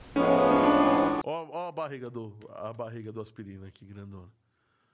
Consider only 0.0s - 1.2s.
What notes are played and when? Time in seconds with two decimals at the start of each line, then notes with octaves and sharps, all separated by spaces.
0.15 A2 F3 G#3 B3 C#4
0.51 C#4
0.63 D4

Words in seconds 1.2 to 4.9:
Ó, ó a barriga do a barriga do aspirina aqui, grandona.